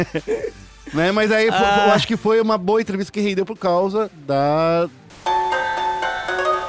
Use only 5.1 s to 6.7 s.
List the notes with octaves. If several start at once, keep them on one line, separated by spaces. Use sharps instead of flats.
F#3 A5
A3 C4 A#5
F#3 A5
A3 C4 F#5
F#3 F#5
C#5
D#5
A3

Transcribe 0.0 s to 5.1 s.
né? Mas aí fo- Ah. eu acho que foi uma boa entrevista que rendeu por causa da,